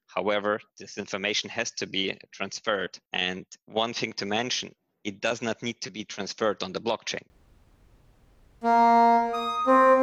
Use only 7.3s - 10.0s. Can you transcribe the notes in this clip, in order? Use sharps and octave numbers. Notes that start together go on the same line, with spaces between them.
A#3
D#6
C4